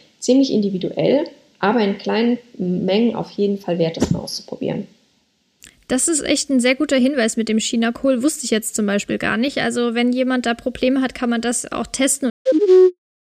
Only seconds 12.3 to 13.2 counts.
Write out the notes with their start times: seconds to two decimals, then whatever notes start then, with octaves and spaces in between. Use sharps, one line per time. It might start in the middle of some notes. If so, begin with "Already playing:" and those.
12.46 C5
12.53 D#4
12.60 G#4
12.67 F#4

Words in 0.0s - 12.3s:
ziemlich individuell, aber in kleinen Mengen auf jeden Fall wert, das mal auszuprobieren. Das ist echt ein sehr guter Hinweis mit dem Chinakohl. Wusste ich jetzt zum Beispiel gar nicht. Also, wenn jemand da Probleme hat, kann man das auch testen.